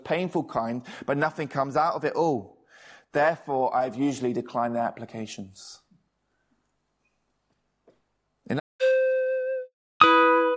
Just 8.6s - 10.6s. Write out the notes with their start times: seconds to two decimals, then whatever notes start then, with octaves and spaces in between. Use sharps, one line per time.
8.80 C5
10.01 E4 B4 D#6